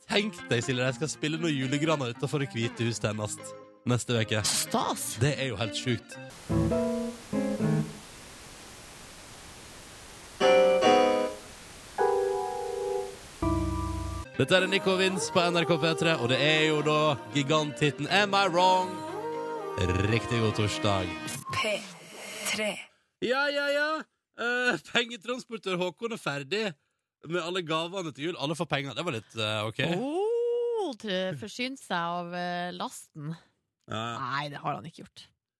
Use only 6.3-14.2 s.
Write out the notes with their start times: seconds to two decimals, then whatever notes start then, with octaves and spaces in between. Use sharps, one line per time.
6.49 D#2 A2 E3
6.71 A#3 B4 E5
7.33 G#3 C4 C#4
7.60 D#3 G#3 A3
10.41 F#3 G3 C4 D4
10.82 G#3 B3 C4 D#4 F#4
11.98 G4 G#4 A#4 B4 F#5 G#5
13.42 C2 F#2 D#4 E4 B5 D6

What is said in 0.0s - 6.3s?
Tenk deg, Silje, de skal spille noen julegraner utenfor Det hvite hus neste, neste uke. Stas. Det er jo helt sjukt.